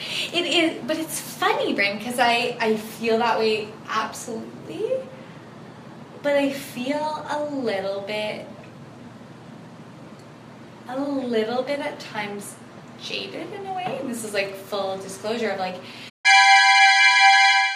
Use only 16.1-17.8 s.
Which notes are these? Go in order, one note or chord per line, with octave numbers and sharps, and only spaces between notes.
G5 B5 G#6 C7 D7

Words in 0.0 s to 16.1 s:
it is, but it's funny, Bryn, because I I feel that way absolutely, but I feel a little bit, a little bit at times jaded in a way. And this is like full disclosure of like.